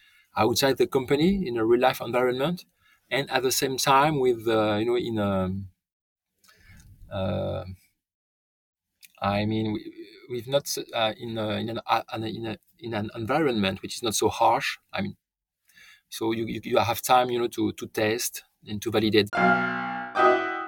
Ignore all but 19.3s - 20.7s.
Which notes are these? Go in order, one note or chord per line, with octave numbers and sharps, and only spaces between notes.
B1 F5 F6
E4 F#4 D#5 G5 D6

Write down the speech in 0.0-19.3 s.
outside the company in a real life environment, and at the same time with you know in a I mean, we, have not uh, in a, in an uh, in a in an environment which is not so harsh. I mean, so you, you, you have time, you know, to, to test and to validate